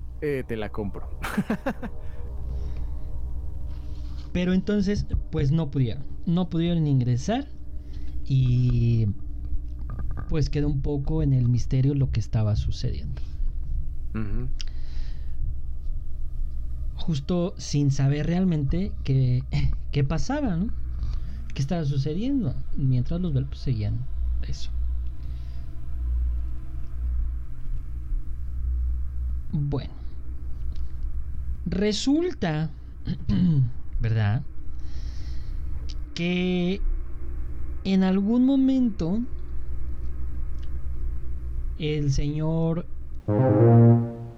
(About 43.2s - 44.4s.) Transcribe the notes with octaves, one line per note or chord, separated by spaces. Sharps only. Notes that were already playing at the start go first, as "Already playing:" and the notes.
G#2
C3
G#2
A#2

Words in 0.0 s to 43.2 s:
eh, te la compro. pero entonces, pues no pudieron. No pudieron ingresar y pues quedó un poco en el misterio lo que estaba sucediendo. Justo sin saber realmente qué, qué pasaba, ¿no? ¿Qué estaba sucediendo? Mientras los Belpos seguían eso. Bueno. Resulta, ¿verdad? Que en algún momento el señor